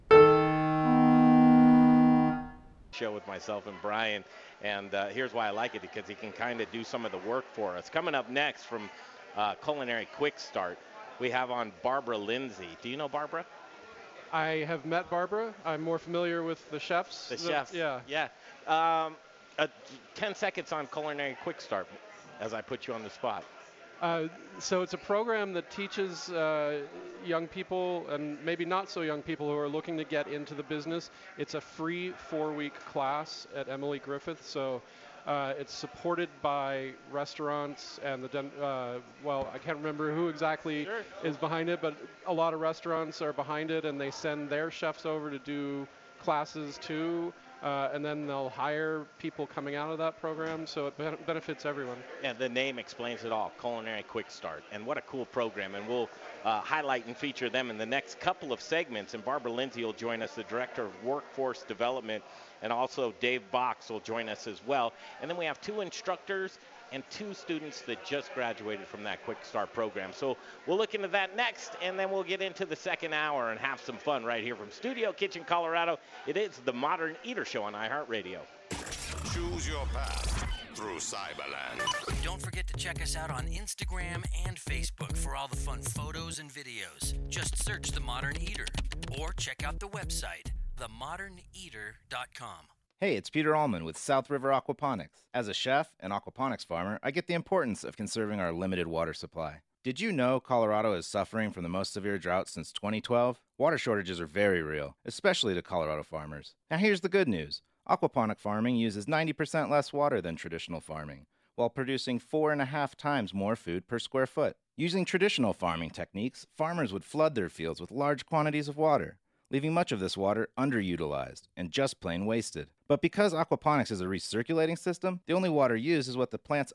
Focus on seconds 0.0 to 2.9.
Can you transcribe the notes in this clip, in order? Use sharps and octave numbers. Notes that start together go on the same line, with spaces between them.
D#3 A4
B3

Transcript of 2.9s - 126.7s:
show with myself and Brian. And uh, here's why I like it because he can kind of do some of the work for us. Coming up next from uh, Culinary Quick Start, we have on Barbara Lindsay. Do you know Barbara? I have met Barbara. I'm more familiar with the chefs. The that- chefs. Yeah. Yeah. Um, uh, 10 seconds on Culinary Quick Start as I put you on the spot. Uh, so it's a program that teaches uh, young people and maybe not so young people who are looking to get into the business. It's a free four-week class at Emily Griffith. So uh, it's supported by restaurants and the Den- uh, well, I can't remember who exactly is behind it, but a lot of restaurants are behind it, and they send their chefs over to do classes too. Uh, and then they'll hire people coming out of that program, so it ben- benefits everyone. Yeah, the name explains it all. Culinary Quick Start, and what a cool program! And we'll uh, highlight and feature them in the next couple of segments. And Barbara Lindsay will join us, the director of workforce development, and also Dave Box will join us as well. And then we have two instructors and two students that just graduated from that Quick Start program. So we'll look into that next, and then we'll get into the second hour and have some fun right here from Studio Kitchen, Colorado. It is the Modern Eater Show on iHeartRadio. Choose your path through Cyberland. Don't forget to check us out on Instagram and Facebook for all the fun photos and videos. Just search The Modern Eater or check out the website, themoderneater.com. Hey, it's Peter Allman with South River Aquaponics. As a chef and aquaponics farmer, I get the importance of conserving our limited water supply. Did you know Colorado is suffering from the most severe drought since 2012? Water shortages are very real, especially to Colorado farmers. Now, here's the good news aquaponic farming uses 90% less water than traditional farming, while producing four and a half times more food per square foot. Using traditional farming techniques, farmers would flood their fields with large quantities of water, leaving much of this water underutilized and just plain wasted. But because aquaponics is a recirculating system, the only water used is what the plants